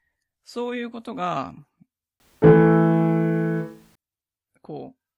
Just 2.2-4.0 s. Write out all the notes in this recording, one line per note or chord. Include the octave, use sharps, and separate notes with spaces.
E3 A3 A4